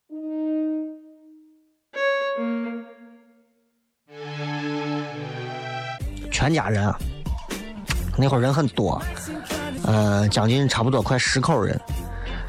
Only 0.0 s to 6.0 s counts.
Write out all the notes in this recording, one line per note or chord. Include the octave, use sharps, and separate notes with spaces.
D#4
C#5
A#3
D3 A4 G#5
B2 G5
E5 G5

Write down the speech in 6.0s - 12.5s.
全家人，那会儿。人很多，呃，将近差不多快十口人。